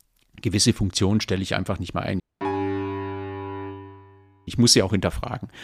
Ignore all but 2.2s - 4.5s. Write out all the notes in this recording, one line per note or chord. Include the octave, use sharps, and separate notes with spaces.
G2 G#5